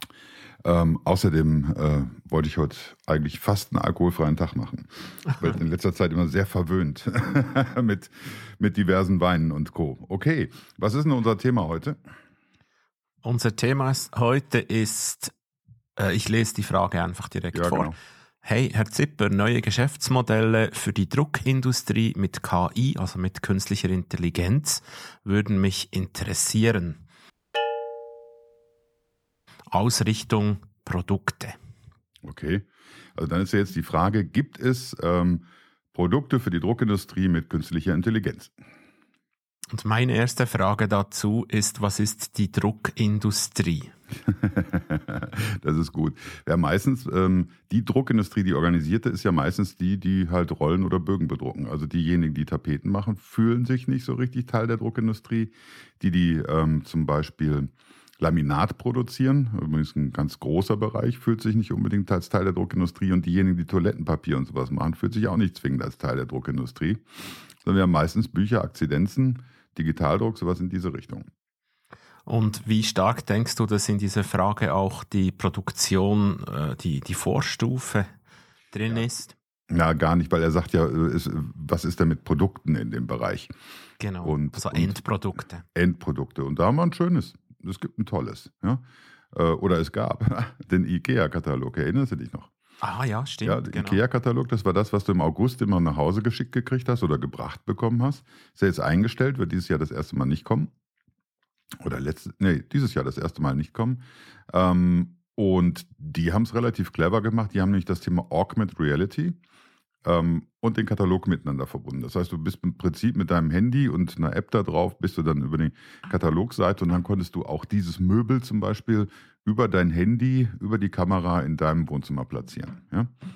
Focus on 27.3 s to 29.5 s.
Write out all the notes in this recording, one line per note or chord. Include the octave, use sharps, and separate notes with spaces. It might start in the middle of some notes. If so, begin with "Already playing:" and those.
A#4 D5 G#5 A6 E7 F#7